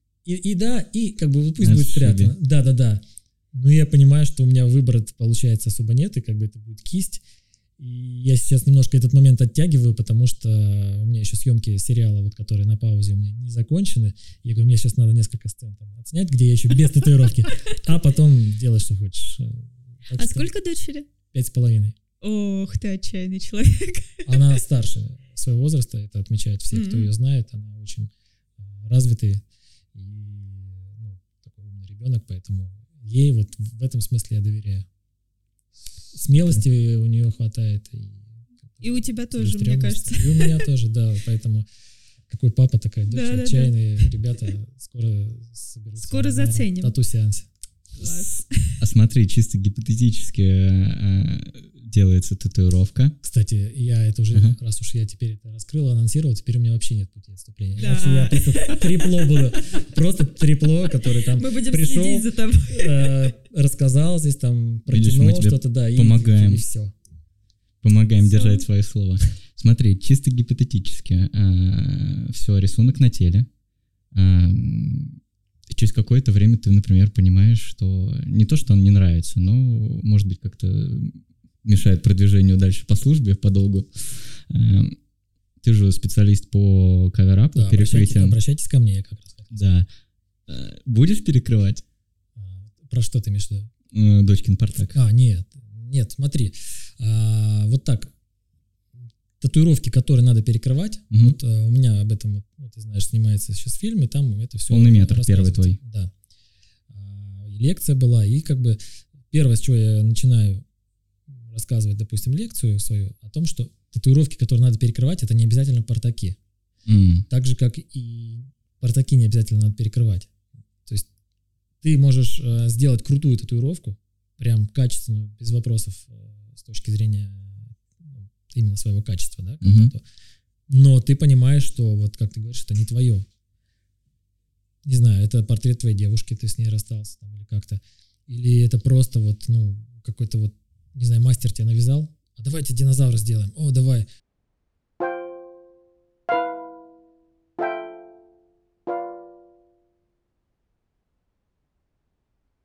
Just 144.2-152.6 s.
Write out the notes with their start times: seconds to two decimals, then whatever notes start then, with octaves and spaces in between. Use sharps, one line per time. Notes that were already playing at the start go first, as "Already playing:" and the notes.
145.00 F4 C5 G5
146.29 E4 B4 F5
147.59 F4 A4 E5 G5
148.87 F4 B4 D5 F5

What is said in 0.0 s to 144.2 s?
и, и да, и как бы вот пусть На будет спрятано. Да, да, да. Но я понимаю, что у меня выбора получается особо нет, и как бы это будет кисть. И я сейчас немножко этот момент оттягиваю, потому что у меня еще съемки сериала, вот, которые на паузе у меня не закончены. Я говорю, мне сейчас надо несколько сцен там отснять, где я еще без татуировки, а потом делай, что хочешь. А сколько дочери? Пять с половиной. Ох, ты отчаянный человек. Она старше своего возраста, это отмечают все, кто Мгм. ее знает. Она очень а, развитый и ну, такой умный ребенок, поэтому ей вот в этом смысле я доверяю. Смелости у нее хватает. И, И у тебя тоже, мне кажется. И у меня тоже, да. Поэтому какой папа, такая дочь, Да-да-да. отчаянные ребята скоро соберутся Скоро заценим. тату-сеансе. Класс. А смотри, чисто гипотетически э, делается татуировка. Кстати, я это уже, Ага. раз уж я теперь это раскрыл, анонсировал, теперь у меня вообще нет пути отступления. Да. Иначе я просто трепло буду. Просто трепло, который там Мы будем пришел, следить за тобой. э, рассказал здесь там про Видишь, кино, мы тебе что-то, да, и- помогаем. И, все. Помогаем Всё. держать свои слова. Смотри, чисто гипотетически. все, рисунок на теле. И через какое-то время ты, например, понимаешь, что не то, что он не нравится, но, может быть, как-то мешает продвижению дальше по службе, по долгу. А, Ты же специалист по каверапу, Да, обращайтесь, перекрытиям. обращайтесь ко мне, я как раз. Да. А, Будешь перекрывать А, Про что ты имеешь в виду? э, дочкин портак? А, нет, нет, смотри, а, вот так, татуировки, которые надо перекрывать, Мгм. вот а, у меня об этом, вот, ты знаешь, снимается сейчас фильм, и там это все Полный метр, первый твой. Да. А, лекция была, и как бы первое, с чего я начинаю рассказывать, допустим, лекцию свою, о том, что татуировки, которые надо перекрывать, это не обязательно портаки. М, Так же, как и портаки не обязательно надо перекрывать. То есть ты можешь э, сделать крутую татуировку, прям качественную, без вопросов э, с точки зрения ну, именно своего качества, да, тату. но ты понимаешь, что вот как ты говоришь, это не твое. Не знаю, это портрет твоей девушки, ты с ней расстался там или как-то, или это просто вот, ну, какой-то вот, не знаю, мастер тебя навязал, а давайте динозавра сделаем, о, давай,